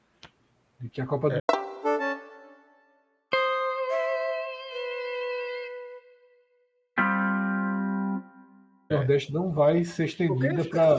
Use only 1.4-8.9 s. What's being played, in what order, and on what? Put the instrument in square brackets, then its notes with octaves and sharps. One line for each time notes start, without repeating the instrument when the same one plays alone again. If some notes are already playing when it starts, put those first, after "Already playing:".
[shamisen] G4 E5
[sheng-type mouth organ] D4 A4
C#4 A5
[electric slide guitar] C5 [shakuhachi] D#6
[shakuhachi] E5
B4
[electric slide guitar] G3 C4 F4 G4